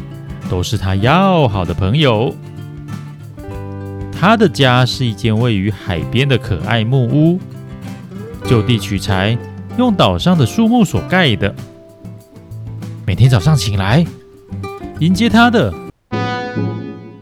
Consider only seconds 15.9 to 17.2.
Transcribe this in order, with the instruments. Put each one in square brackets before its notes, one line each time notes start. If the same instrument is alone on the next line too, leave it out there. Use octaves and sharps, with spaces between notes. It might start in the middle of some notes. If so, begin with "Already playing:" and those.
[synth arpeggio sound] A2 F3 G#3 C#4 G#4 [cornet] B3
[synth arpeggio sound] A2 F3 G#3 C#4 G#4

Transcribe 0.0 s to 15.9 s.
都是他要好的朋友。他的家是一间位于海边的可爱木屋。就地取材，用岛上的树木所盖的。每天早上醒来，迎接他的